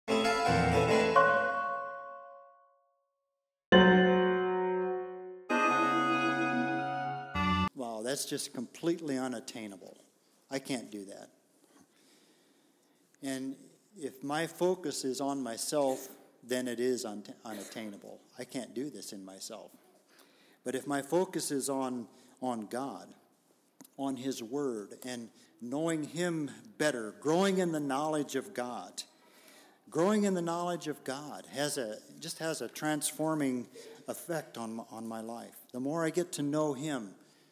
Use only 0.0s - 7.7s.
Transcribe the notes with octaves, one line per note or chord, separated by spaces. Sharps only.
A3 C4 C#4 E4 G#4
E5 F5 G#5 A5 B5
A#1 E2 A#2 C4 F#5 G5
E3 C#4 A4 B5
G#3 A3 C4 D4 B4 G#5
C#5 F5 C6 C#6 F#6
F#3 C5 A6 F#7
B3 D4 E4 G#4 C5 D#5
C#3 F#5
F6
F2 F#3 D4